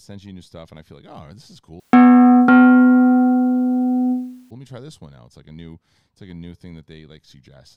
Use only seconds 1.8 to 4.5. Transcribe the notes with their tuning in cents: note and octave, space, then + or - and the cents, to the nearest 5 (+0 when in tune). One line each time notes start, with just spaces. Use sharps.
B3 +5
B3 +30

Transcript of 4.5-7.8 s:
Let me try this one out. It's like a new, it's like a new thing that they like suggest.